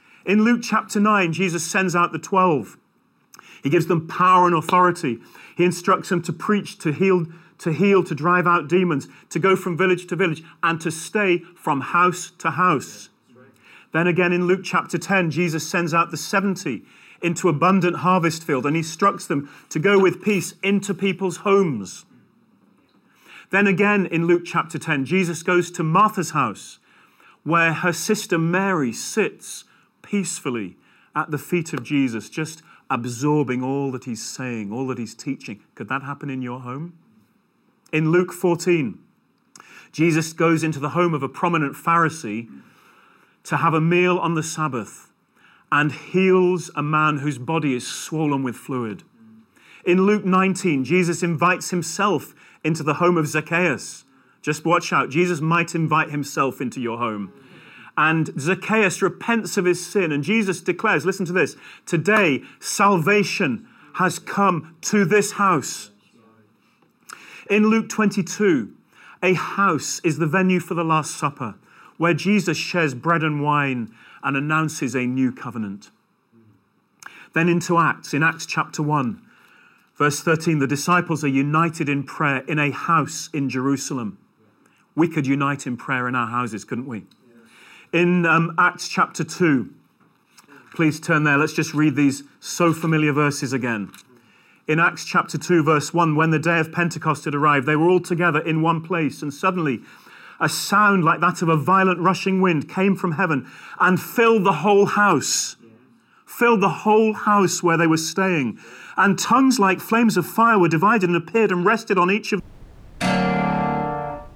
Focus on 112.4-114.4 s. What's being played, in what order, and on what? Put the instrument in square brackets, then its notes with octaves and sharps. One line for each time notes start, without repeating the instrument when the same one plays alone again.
[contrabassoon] D1 [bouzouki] D3 A#3 [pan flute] F#3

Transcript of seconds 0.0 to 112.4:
In Luke chapter 9, Jesus sends out the 12. He gives them power and authority. He instructs them to preach, to heal, to heal, to drive out demons, to go from village to village, and to stay from house to house. Then again in Luke chapter 10, Jesus sends out the 70 into abundant harvest field and he instructs them to go with peace into people's homes. Then again in Luke chapter 10, Jesus goes to Martha's house where her sister Mary sits peacefully at the feet of Jesus, just absorbing all that he's saying, all that he's teaching. Could that happen in your home? In Luke 14, Jesus goes into the home of a prominent Pharisee to have a meal on the Sabbath and heals a man whose body is swollen with fluid. In Luke 19, Jesus invites himself into the home of Zacchaeus. Just watch out, Jesus might invite himself into your home. And Zacchaeus repents of his sin, and Jesus declares, listen to this, today salvation has come to this house. In Luke 22, a house is the venue for the Last Supper, where Jesus shares bread and wine and announces a new covenant. Then into Acts, in Acts chapter 1, verse 13, the disciples are united in prayer in a house in Jerusalem. We could unite in prayer in our houses, couldn't we? In um, Acts chapter 2, please turn there. Let's just read these so familiar verses again. In Acts chapter 2, verse 1, when the day of Pentecost had arrived, they were all together in one place, and suddenly a sound like that of a violent rushing wind came from heaven and filled the whole house. Filled the whole house where they were staying. And tongues like flames of fire were divided and appeared and rested on each of